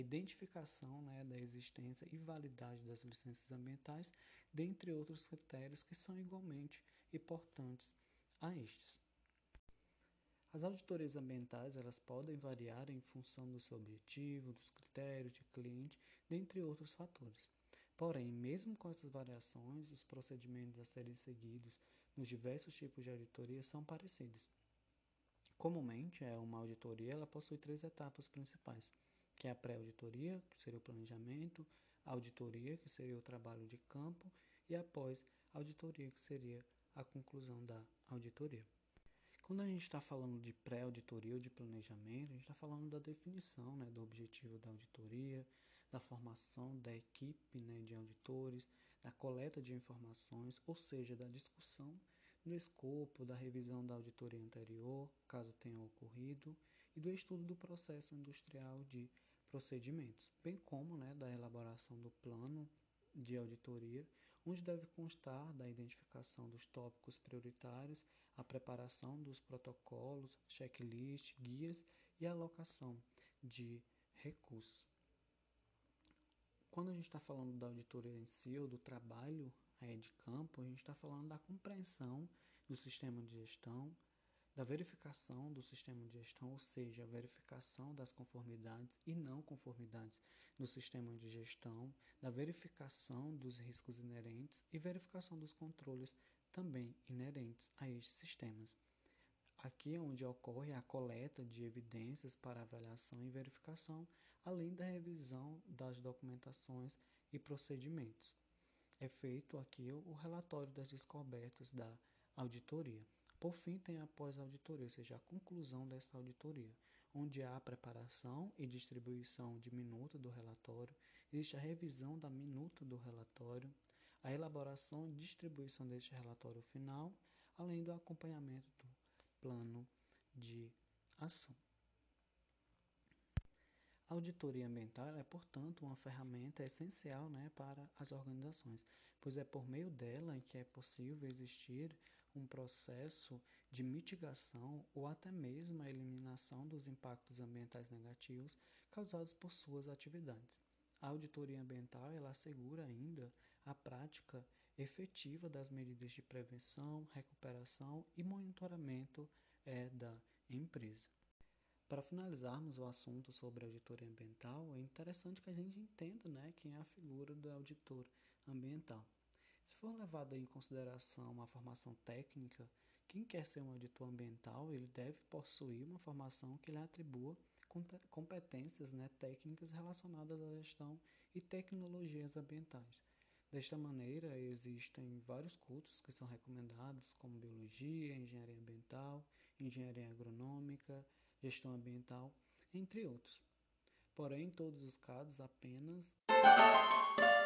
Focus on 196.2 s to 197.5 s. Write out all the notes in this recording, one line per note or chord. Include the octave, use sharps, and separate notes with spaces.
A4 C5
D5 F#5 G5
A4 C#5 D#5 E5
C6
C#6
D5 F5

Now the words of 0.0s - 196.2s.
identificação né, da existência e validade das licenças ambientais, dentre outros critérios que são igualmente importantes a estes. As auditorias ambientais elas podem variar em função do seu objetivo, dos critérios de cliente, dentre outros fatores. Porém, mesmo com essas variações, os procedimentos a serem seguidos nos diversos tipos de auditoria são parecidos. Comumente, é uma auditoria ela possui três etapas principais, que é a pré-auditoria, que seria o planejamento, a auditoria, que seria o trabalho de campo, e após auditoria, que seria a conclusão da auditoria. Quando a gente está falando de pré-auditoria ou de planejamento, a gente está falando da definição né, do objetivo da auditoria, da formação da equipe né, de auditores, da coleta de informações, ou seja, da discussão do escopo, da revisão da auditoria anterior, caso tenha ocorrido, e do estudo do processo industrial de procedimentos, bem como né, da elaboração do plano de auditoria onde deve constar da identificação dos tópicos prioritários, a preparação dos protocolos, checklist, guias e a alocação de recursos. Quando a gente está falando da auditoria em si ou do trabalho aí de campo, a gente está falando da compreensão do sistema de gestão, da verificação do sistema de gestão, ou seja, a verificação das conformidades e não conformidades do sistema de gestão, da verificação dos riscos inerentes e verificação dos controles também inerentes a estes sistemas. Aqui é onde ocorre a coleta de evidências para avaliação e verificação, além da revisão das documentações e procedimentos. É feito aqui o relatório das descobertas da auditoria. Por fim, tem a pós-auditoria, ou seja, a conclusão dessa auditoria, onde há a preparação e distribuição de minuta do relatório, existe a revisão da minuta do relatório, a elaboração e distribuição deste relatório final, além do acompanhamento do plano de ação. A auditoria ambiental é, portanto, uma ferramenta essencial né, para as organizações, pois é por meio dela que é possível existir um processo de mitigação ou até mesmo a eliminação dos impactos ambientais negativos causados por suas atividades. A auditoria ambiental ela assegura ainda a prática efetiva das medidas de prevenção, recuperação e monitoramento é, da empresa. Para finalizarmos o assunto sobre auditoria ambiental, é interessante que a gente entenda né, quem é a figura do auditor ambiental. Se for levado em consideração uma formação técnica, quem quer ser um auditor ambiental, ele deve possuir uma formação que lhe atribua competências né, técnicas relacionadas à gestão e tecnologias ambientais. Desta maneira, existem vários cursos que são recomendados, como biologia, engenharia ambiental, engenharia agronômica, gestão ambiental, entre outros. Porém, em todos os casos, apenas